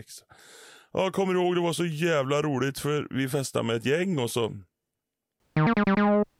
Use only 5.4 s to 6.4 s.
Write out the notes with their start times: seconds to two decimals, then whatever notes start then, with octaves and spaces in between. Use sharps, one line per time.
5.56 D#3
5.67 A#3
5.77 G#3
5.87 G3
5.97 G#3